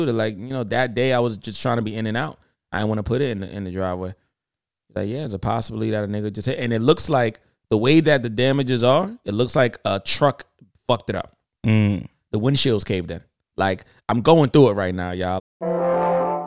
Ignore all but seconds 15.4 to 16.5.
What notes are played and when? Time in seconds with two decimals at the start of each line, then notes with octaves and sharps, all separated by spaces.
15.62 E3 F3
15.78 C3
15.93 D3
16.08 C3
16.20 D3